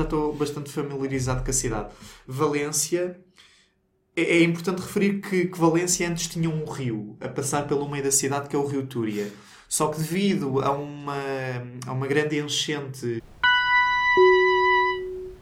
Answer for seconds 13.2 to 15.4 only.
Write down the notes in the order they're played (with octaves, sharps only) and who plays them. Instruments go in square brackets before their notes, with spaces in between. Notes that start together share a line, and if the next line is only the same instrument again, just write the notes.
[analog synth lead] B5 [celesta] F#6
[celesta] F#4